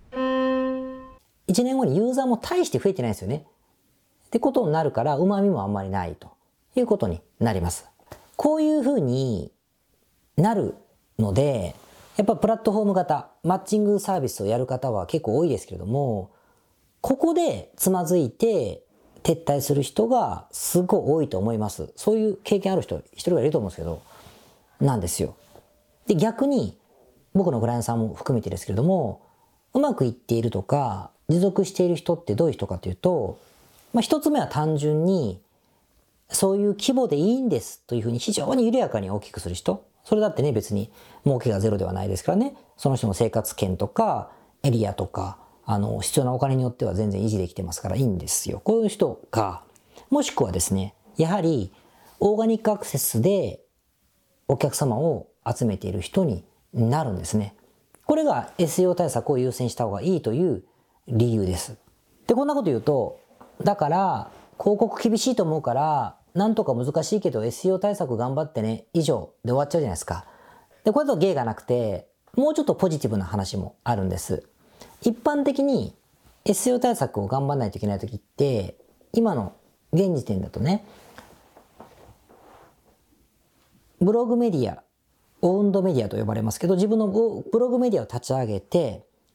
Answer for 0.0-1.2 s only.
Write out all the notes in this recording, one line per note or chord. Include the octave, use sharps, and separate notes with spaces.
C4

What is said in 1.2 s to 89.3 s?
1年後にユーザーも大して増えてないんですよね。ってことになるから、旨味もあんまりないということになります。こういうふうになるので、やっぱプラットフォーム型、マッチングサービスをやる方は結構多いですけれども、ここでつまずいて撤退する人がすごい多いと思います。そういう経験ある人、一人がいると思うんですけど、なんですよ。で、逆に、僕のクライアントさんも含めてですけれども、うまくいっているとか、持続している人ってどういう人かというと、まあ、一つ目は単純に、そういう規模でいいんですというふうに非常に緩やかに大きくする人。それだってね、別に儲けがゼロではないですからね。その人の生活圏とか、エリアとか、あの、必要なお金によっては全然維持できてますからいいんですよ。こういう人が、もしくはですね、やはり、オーガニックアクセスでお客様を集めている人になるんですね。これが SEO 対策を優先した方がいいという 理由です。で、こんなこと言うと、だから、広告厳しいと思うから、なんとか難しいけど SEO 対策頑張ってね、以上で終わっちゃうじゃないですか。で、これだと芸がなくて、もうちょっとポジティブな話もあるんです。一般的に SEO 対策を頑張らないといけないときって、今の現時点だとね、ブログメディア、オウンドメディアと呼ばれますけど、自分のブログメディアを立ち上げて、